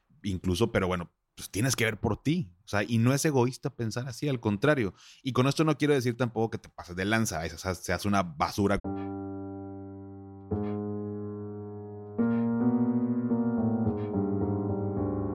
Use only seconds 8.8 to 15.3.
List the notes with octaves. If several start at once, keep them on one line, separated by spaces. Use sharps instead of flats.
G2 G3
G#2 G#3
A#2 A#3
B2 B3
A#2 A#3
A2 A3
G#2 G#3
G2 G3
G#2 G#3
G2 G3
D2 D3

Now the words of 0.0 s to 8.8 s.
incluso, pero bueno, pues tienes que ver por ti. O sea, y no es egoísta pensar así, al contrario. Y con esto no quiero decir tampoco que te pases de lanza, seas una basura